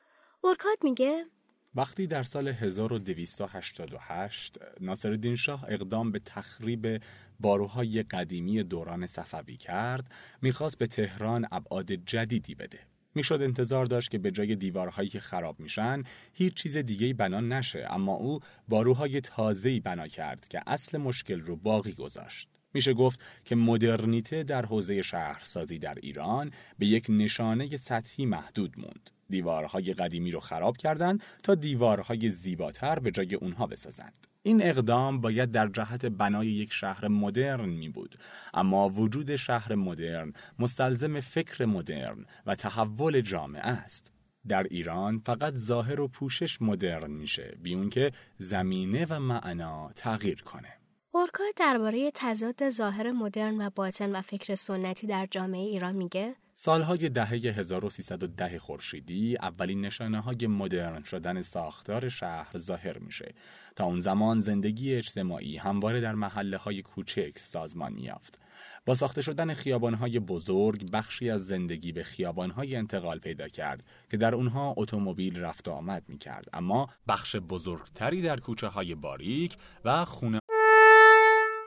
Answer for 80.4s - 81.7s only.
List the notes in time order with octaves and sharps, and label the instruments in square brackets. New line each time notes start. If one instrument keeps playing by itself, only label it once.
[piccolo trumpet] A4